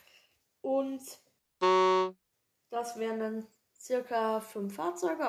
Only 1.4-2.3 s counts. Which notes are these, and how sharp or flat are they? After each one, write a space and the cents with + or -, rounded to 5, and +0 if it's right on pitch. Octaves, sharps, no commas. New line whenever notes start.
F#3 +10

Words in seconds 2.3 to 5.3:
das wären dann circa fünf Fahrzeuge.